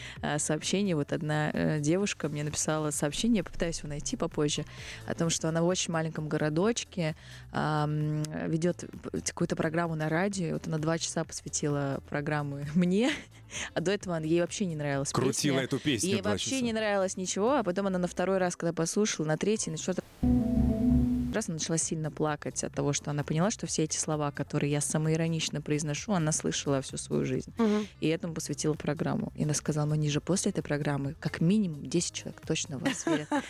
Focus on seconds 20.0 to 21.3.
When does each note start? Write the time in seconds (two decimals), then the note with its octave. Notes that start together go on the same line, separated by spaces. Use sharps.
20.22 C#2 B2 B3
20.39 A3
20.56 C#2 B2 B3
20.69 A3
20.82 B3
20.90 C#2 B2